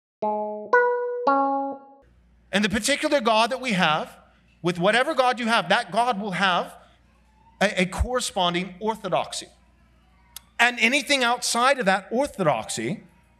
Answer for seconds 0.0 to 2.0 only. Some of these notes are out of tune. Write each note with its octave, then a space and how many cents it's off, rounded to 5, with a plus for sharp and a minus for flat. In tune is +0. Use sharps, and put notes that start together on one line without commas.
G#3 +30
B4 -20
C#4 -15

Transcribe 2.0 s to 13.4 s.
And the particular God that we have, with whatever God you have, that God will have a, a corresponding orthodoxy. And anything outside of that orthodoxy,